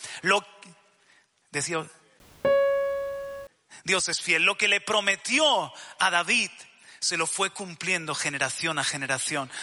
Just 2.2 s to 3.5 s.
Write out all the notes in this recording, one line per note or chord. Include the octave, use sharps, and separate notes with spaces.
C#5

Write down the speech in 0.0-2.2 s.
Lo, decía,